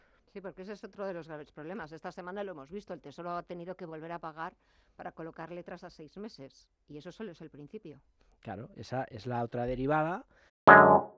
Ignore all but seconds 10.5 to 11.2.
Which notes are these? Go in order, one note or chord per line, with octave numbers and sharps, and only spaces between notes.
F#2 D3 G#3